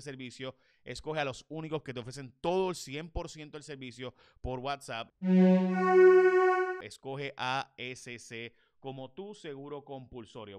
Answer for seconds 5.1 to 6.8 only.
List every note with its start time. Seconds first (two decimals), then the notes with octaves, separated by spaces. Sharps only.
5.21 F#3
5.64 F#4